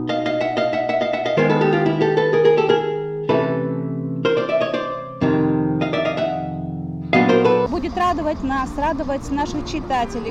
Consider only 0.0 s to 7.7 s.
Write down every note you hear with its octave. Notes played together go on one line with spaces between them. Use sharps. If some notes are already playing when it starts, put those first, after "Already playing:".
Already playing: B2 D#4
D#5 F5
D#5 F5
E5 F#5
D#5 F5
E5 F#5
E5 F#5
D#5 F5
E5 F#5
D#5 F5
D#3 G#3 B3 A#4 C5
A4 B4
G4 A4
F4 G4
E4
G4 A4
A4 B4
G#4 A#4
G#4 A#4
G4 A4
G#4 A#4
C3 E3 A3 C#4 A4 B4
A#4 C5
C5 D5
D5 E5
C#5 D#5
C5 D5
F2 C3 D#3
D#5 F5
D5 E5
D#5 F5
E5 F#5
A#2 F#3 B3 D4 D#5 F5
A#4 C5
A4 B4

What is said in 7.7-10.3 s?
будет радовать нас, радовать наших читателей,